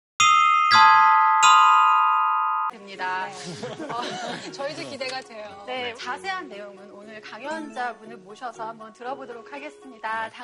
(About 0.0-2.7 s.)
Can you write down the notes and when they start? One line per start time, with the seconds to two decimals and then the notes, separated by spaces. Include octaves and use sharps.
0.20 D#6 E6 C7 D#7 F7 G7
0.71 A5 C6 D#6 F6 G#6 B6
1.43 B5 C6 D#6 F6 D#7 F7